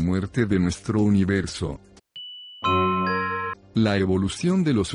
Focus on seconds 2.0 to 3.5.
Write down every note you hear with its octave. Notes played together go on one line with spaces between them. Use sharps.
F#7
F#2 F#4 C6 E6 D#7
A#4 G#6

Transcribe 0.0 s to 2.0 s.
muerte de nuestro universo.